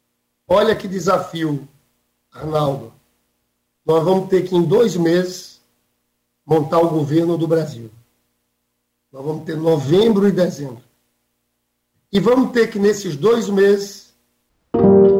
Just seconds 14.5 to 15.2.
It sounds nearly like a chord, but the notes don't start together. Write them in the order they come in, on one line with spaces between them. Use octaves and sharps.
A#3 G4 G3